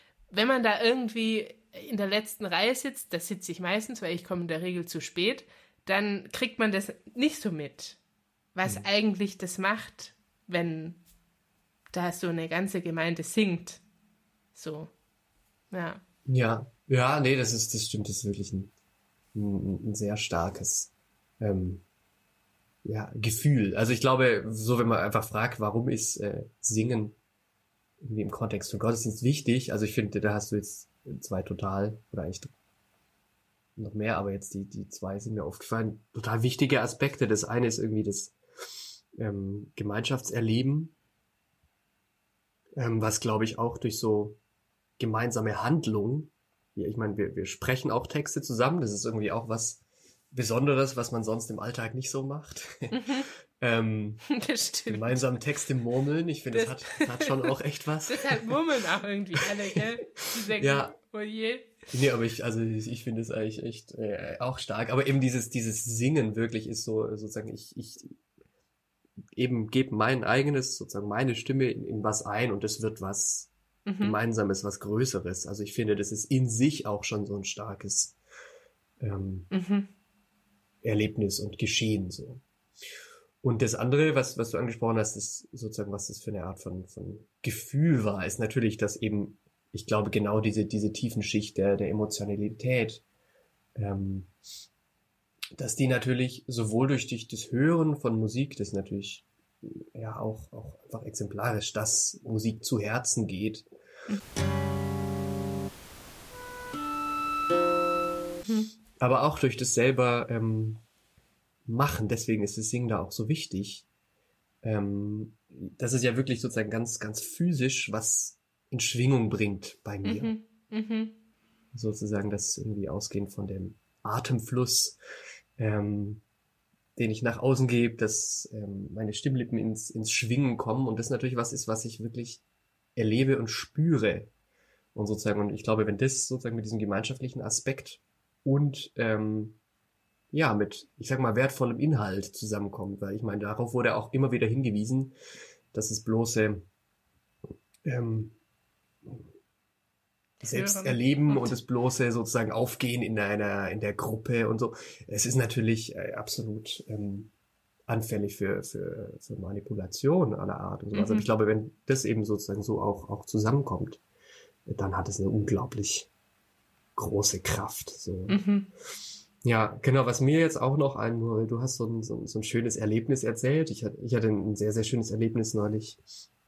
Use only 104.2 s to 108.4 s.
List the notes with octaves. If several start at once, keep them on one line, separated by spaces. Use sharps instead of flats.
F#2 C#3 G3
B4
D4 E6
F3 D#4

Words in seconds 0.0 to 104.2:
Wenn man da irgendwie in der letzten Reihe sitzt, da sitze ich meistens, weil ich komme in der Regel zu spät, dann kriegt man das nicht so mit, was eigentlich das macht, wenn da so eine ganze Gemeinde singt. So. Ja. ja, ja, nee, das ist, das stimmt, das ist wirklich ein, ein, ein sehr starkes ähm, ja, Gefühl. Also ich glaube, so wenn man einfach fragt, warum ist äh, Singen irgendwie im Kontext von Gottesdienst wichtig, also ich finde, da hast du jetzt zwei total, oder eigentlich noch mehr, aber jetzt die, die zwei sind mir aufgefallen, total wichtige Aspekte. Das eine ist irgendwie das ähm, Gemeinschaftserleben, ähm, was glaube ich auch durch so gemeinsame Handlung, ja, ich meine, wir, wir sprechen auch Texte zusammen, das ist irgendwie auch was Besonderes, was man sonst im Alltag nicht so macht. ähm, Das stimmt. gemeinsam Texte murmeln, ich finde, das hat, das hat schon auch echt was. Deshalb murmeln auch irgendwie alle, gell? Ja. Oh je. Nee, aber ich, also ich, finde es eigentlich echt äh, auch stark. Aber eben dieses, dieses Singen wirklich ist so, sozusagen, ich, ich eben gebe mein eigenes, sozusagen meine Stimme in, in was ein und es wird was Gemeinsames, was Größeres. Also ich finde, das ist in sich auch schon so ein starkes ähm, Erlebnis und Geschehen so. Und das andere, was, was du angesprochen hast, ist sozusagen, was das für eine Art von, von Gefühl war, ist natürlich, dass eben, ich glaube, genau diese, diese tiefen Schicht der, der Emotionalität, ähm, dass die natürlich sowohl durch, durch das Hören von Musik, das natürlich ja auch, auch einfach exemplarisch, dass Musik zu Herzen geht,